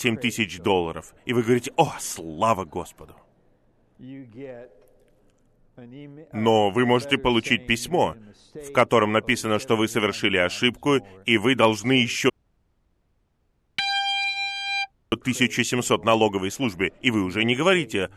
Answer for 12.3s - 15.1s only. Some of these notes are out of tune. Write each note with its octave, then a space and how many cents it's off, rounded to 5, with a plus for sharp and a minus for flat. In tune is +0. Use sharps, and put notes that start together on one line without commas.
G5 +25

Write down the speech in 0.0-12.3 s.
7 тысяч долларов. И вы говорите, о, слава Господу! Но вы можете получить письмо, в котором написано, что вы совершили ошибку, и вы должны еще